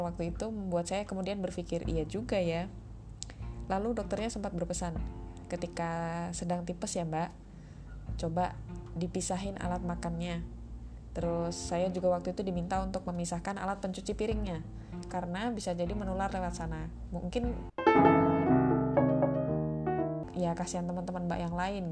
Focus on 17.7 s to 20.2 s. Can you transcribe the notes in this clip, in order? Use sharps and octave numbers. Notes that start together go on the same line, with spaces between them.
C5
A4
G#1 F#2 C#3 E3 G#4
A4
C2 C3 D#3 F#4
A4
C2 C3 D#3 C#5
D#5
C#5
D#5
D#2 D#3
F#4
D#3 E4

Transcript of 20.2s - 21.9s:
ya kasihan teman-teman mbak yang lain